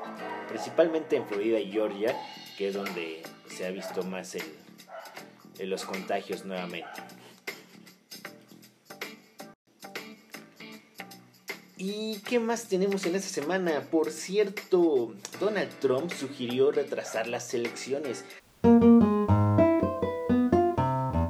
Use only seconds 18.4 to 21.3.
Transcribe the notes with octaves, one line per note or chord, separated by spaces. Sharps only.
A#3
A#3
G#3
G#2
E4
C5
B4
B3
F4
C3
E2